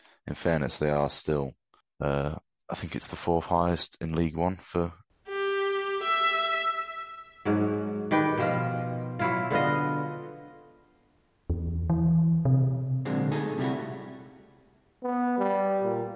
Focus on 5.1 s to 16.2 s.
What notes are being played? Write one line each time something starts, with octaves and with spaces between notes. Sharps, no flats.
G4
E5
G#2 F#3
D#3 G4 B4 G5
B2 F3 F4
F#3 E4 F4
D3 B3 F4 D#5
E2
E3
C3
A#2 D3 F#3 G#3 A#3 C4
A3 D#4 G#4 A4
A2 C3 G3 A3 E4 F#4
B3
G3
A#2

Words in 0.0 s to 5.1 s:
in fairness, they are still. Uh, I think it's the fourth highest in League One for